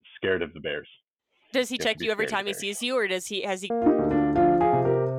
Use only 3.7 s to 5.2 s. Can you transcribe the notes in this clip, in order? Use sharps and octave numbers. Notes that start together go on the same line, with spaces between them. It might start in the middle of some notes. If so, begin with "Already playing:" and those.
Already playing: A#3
F4
D#4 G4
D2
D4 F4
F3 D4 F4
F4 G#4
C3
G4 A#4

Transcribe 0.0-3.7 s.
scared of the bears. Does he You check you every time he sees you, or does he has he